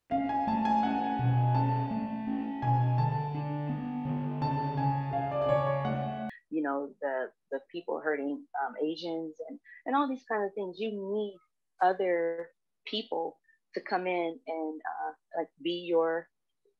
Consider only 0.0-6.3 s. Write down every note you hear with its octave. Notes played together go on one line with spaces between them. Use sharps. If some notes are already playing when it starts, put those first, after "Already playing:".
C#4 F5
G#5
A3 A5
G#5
C#4 F#5
B2
C#4 A5
A3
C#4
B2 G#5
D3 A5
D4
B3
D3
C#3 A5
C#3 G#5
C#3 F5
D5
D5
C#3 C#5
C#5
A3 F#5